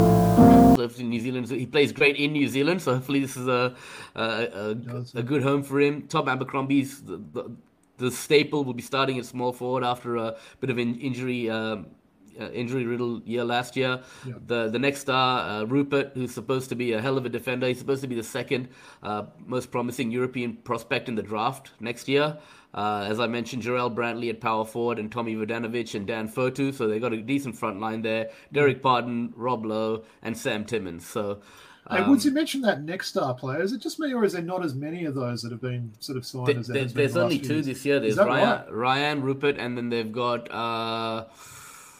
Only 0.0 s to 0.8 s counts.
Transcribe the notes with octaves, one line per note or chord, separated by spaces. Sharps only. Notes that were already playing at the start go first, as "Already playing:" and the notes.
Already playing: A#1 A2 F3 A3 F4
C2 C3 F3 A#3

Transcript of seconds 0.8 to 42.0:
So in New Zealand, he plays great in New Zealand, so hopefully this is a a, a, a good home for him. Tom Abercrombie's the, the, the, staple will be starting at small forward after a bit of an injury. Um, uh, injury riddled year last year. Yeah. The the next star, uh, Rupert, who's supposed to be a hell of a defender. He's supposed to be the second uh, most promising European prospect in the draft next year. Uh, as I mentioned, Jarrell Brantley at power forward and Tommy Vodanovich and Dan Fotu. So they've got a decent front line there. Derek Pardon, Rob Loe, and Sam Timmins. So. Um, hey, would you mention that next star player? Is it just me, or is there not as many of those that have been sort of signed? as there, there's only two years? this year. There's Ryan, right? Rayan Rupert, and then they've got uh,